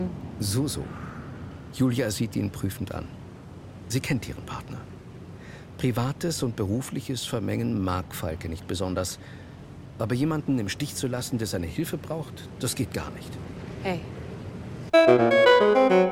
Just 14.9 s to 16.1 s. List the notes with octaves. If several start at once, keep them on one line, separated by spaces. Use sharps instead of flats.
E4
B2
A#2
C#5
B4
G#3
C4
F#3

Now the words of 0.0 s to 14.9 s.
So, so. Julia sieht ihn prüfend an. Sie kennt ihren Partner. Privates und berufliches vermengen mag Falke nicht besonders. Aber jemanden im Stich zu lassen, der seine Hilfe braucht, das geht gar nicht. Hey.